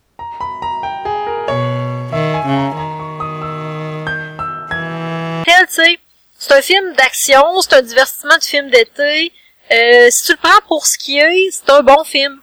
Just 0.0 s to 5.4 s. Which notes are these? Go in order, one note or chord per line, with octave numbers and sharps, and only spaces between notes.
A#5
B5
A#5
G5
G#4
A#4
B2 C#5
D#3 E5
G#5
C#3
A#5
D#3 A#5
C#6
D#6
E6
G6
E6
E3 G#6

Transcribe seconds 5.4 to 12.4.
tel, tu sais, c'est un film d'action, c'est un divertissement de film d'été. Euh, si tu le prends pour ce qui est, c'est un bon film.